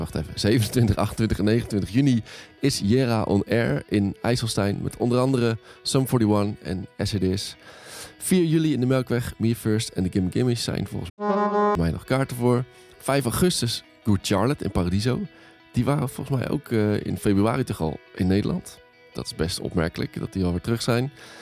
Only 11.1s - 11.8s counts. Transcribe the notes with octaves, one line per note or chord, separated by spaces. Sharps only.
G#3
G3
G#3
G#3